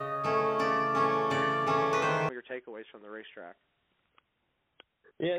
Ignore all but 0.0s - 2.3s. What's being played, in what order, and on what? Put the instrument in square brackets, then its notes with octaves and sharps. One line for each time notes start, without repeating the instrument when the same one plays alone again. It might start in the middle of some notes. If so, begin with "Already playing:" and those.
Already playing: [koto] C#3 C#4 D#5
E3 A3 C#4
C#3 D5
E3 A3 C#4
C#3 D5
E3 A3 C#4
B4
D#3 C5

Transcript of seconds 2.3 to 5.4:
of your takeaways from the racetrack? Yeah,